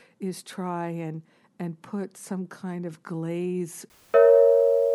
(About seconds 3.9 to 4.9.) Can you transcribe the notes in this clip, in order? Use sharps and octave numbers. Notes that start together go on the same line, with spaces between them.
A#4 C#5 E5